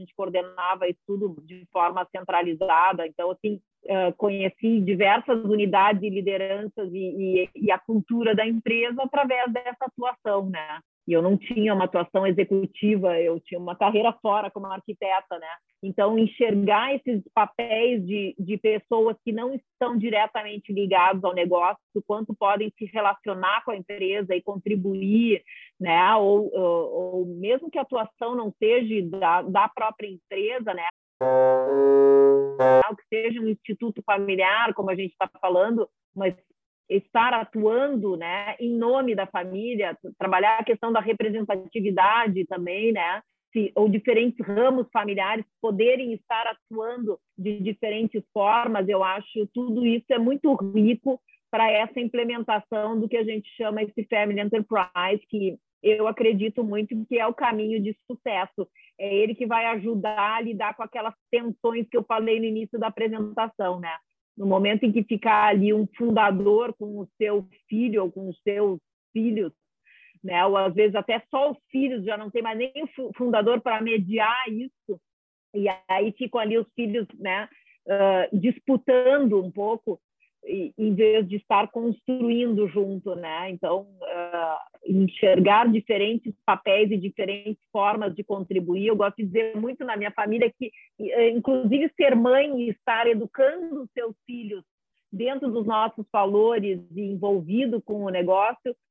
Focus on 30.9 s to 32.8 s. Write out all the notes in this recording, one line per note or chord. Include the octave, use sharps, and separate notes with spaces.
C3
C#3
C3